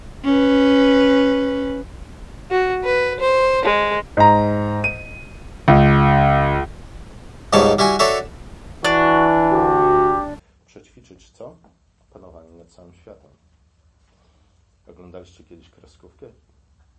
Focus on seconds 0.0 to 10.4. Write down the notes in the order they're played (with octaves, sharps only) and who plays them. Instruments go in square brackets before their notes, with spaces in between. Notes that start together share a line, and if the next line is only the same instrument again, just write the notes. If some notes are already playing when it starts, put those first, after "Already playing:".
[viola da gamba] C#4 B4
[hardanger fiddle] F#4
B4
C5
G#3
[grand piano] G#2 A#5
D#7
C#2
[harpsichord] C#2 G#2 B2 G3 C#5 A5
G3 E4 F#4 G#5
D4 F#4 A4 C#5 E5
[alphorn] E3 [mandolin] D4 [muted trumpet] F#4
[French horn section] D2 F#4 [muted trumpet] G4